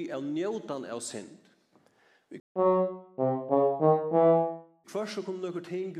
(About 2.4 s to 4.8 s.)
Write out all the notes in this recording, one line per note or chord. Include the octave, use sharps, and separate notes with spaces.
F#3
C3
C#3
D#3
E3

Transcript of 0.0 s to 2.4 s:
av njødan av synd. Vi